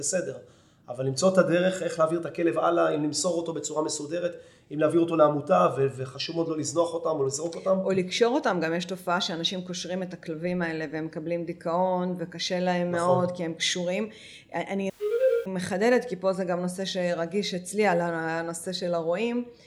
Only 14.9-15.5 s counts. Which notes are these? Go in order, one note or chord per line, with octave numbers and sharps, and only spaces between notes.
G#4
A#4
C5
A#4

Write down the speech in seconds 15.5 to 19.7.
מחדדת כי פה זה גם נושא שרגיש אצלי על הנושא של הרועים.